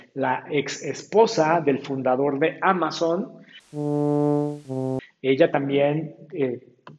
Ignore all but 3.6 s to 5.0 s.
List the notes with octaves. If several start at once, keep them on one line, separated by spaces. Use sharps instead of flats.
D3
C3